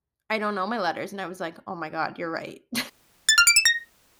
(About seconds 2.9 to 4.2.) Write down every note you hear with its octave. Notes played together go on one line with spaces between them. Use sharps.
A6
F6
D7
E7
A#6